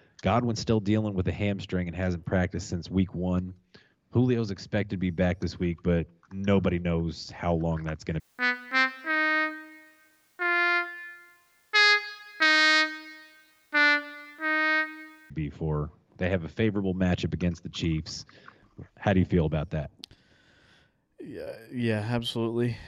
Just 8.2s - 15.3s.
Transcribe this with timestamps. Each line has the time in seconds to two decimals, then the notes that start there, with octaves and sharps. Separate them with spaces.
8.40 B3
8.74 C4
9.07 D#4
10.40 F4
11.74 G#4
12.42 D#4
13.74 D4
14.41 D#4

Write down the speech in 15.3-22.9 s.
be for. They have a favorable matchup against the Chiefs. How do you feel about that? Yeah, yeah, absolutely.